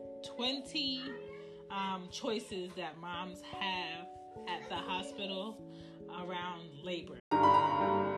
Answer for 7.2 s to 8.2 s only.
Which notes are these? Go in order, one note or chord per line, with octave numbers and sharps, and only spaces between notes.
G2 D3 G3 A#5
B5
A#5
G2 D3 G3